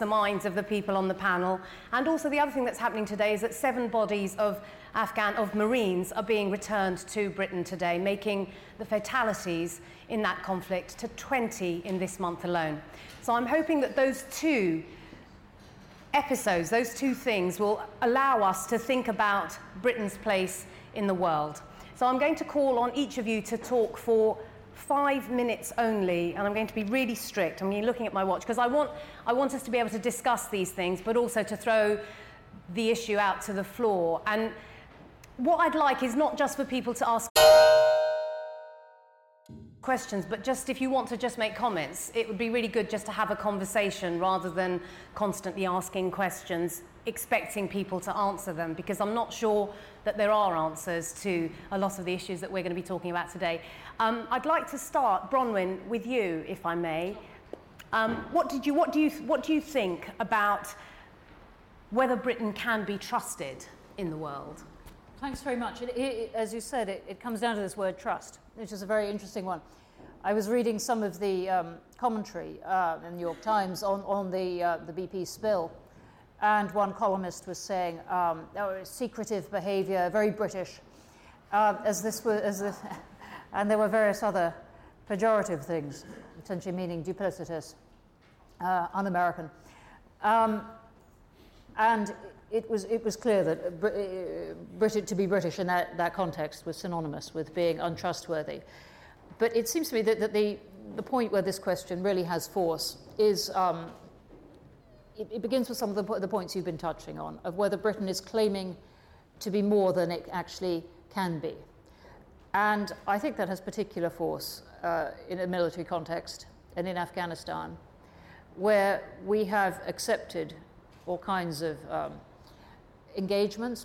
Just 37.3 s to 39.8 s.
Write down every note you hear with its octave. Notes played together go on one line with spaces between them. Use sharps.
A#4 C5 D#5 F#5 G5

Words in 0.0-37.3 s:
the minds of the people on the panel. And also, the other thing that's happening today is that seven bodies of Afghan of Marines are being returned to Britain today, making the fatalities in that conflict to 20 in this month alone. So I'm hoping that those two episodes, those two things, will allow us to think about Britain's place in the world. So I'm going to call on each of you to talk for five minutes only, and I'm going to be really strict. I'm looking at my watch because I want, I want us to be able to discuss these things, but also to throw the issue out to the floor. And what I'd like is not just for people to ask